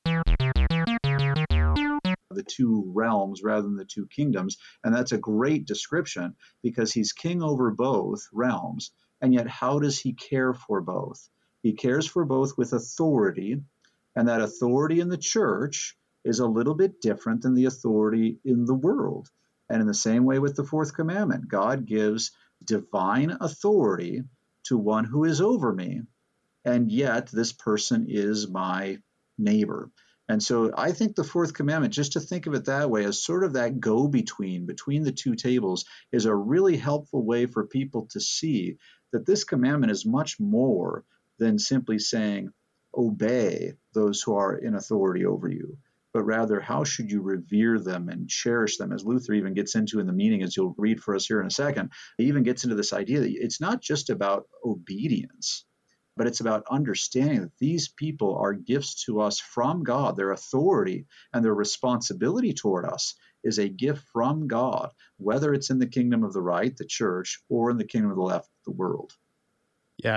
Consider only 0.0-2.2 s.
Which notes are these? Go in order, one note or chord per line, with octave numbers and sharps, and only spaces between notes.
E3
E1
C3
C2
E3
A#3
C#3
C#3
D#3
D#2
D4
F#3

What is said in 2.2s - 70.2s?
the two realms rather than the two kingdoms and that's a great description because he's king over both realms and yet how does he care for both? He cares for both with authority and that authority in the church is a little bit different than the authority in the world. And in the same way with the fourth commandment, God gives divine authority to one who is over me, and yet this person is my neighbor. And so I think the fourth commandment, just to think of it that way, as sort of that go between, between the two tables, is a really helpful way for people to see that this commandment is much more than simply saying, obey those who are in authority over you but rather how should you revere them and cherish them, as Luther even gets into in the meaning, as you'll read for us here in a second. He even gets into this idea that it's not just about obedience, but it's about understanding that these people are gifts to us from God. Their authority and their responsibility toward us is a gift from God, whether it's in the kingdom of the right, the church, or in the kingdom of the left, the world. Yeah,